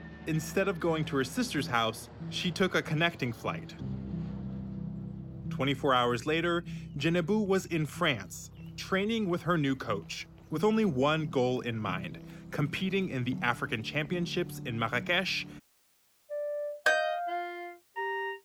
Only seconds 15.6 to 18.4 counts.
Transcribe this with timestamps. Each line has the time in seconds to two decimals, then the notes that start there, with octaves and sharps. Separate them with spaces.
16.30 D5
16.86 D#5 F5 G6
17.28 F4
17.97 G4 A#5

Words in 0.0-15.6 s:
instead of going to her sister's house, she took a connecting flight. 24 hours later, Djenebou was in France, training with her new coach, with only one goal in mind competing in the African Championships in Marrakech